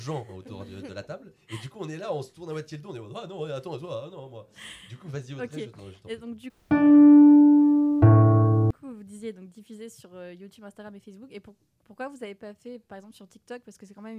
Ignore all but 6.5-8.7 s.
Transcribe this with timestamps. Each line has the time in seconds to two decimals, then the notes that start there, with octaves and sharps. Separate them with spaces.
6.71 D4
8.02 A2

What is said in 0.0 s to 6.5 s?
gens autour de, de la table et du coup on est là, on se tourne à moitié le dos, on est ah non attends toi, ah non moi. Du coup vas-y Audrey, Ok. je je Et donc du